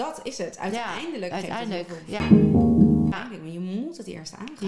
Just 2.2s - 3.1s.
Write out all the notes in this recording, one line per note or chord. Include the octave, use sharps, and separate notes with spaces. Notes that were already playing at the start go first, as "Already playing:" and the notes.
Already playing: D#2
D#3 G#3
D#2
D#3 G#3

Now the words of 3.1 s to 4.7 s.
bevrijding, maar je moet het eerst aangaan.